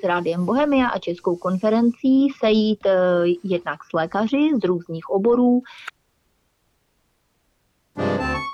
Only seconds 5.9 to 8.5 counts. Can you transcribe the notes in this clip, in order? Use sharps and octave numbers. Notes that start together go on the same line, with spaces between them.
G2 C3 F3 G#3 D4
D2 C4 A5
C#6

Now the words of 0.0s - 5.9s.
s Rádiem Bohemia a Českou konferencí sejít eh, jednak s lékaři z různých oborů